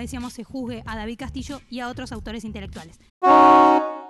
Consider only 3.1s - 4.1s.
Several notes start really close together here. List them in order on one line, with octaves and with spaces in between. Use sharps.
F#4 C#4 D#4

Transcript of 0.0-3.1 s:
decíamos, se juzgue a David Castillo y a otros autores intelectuales.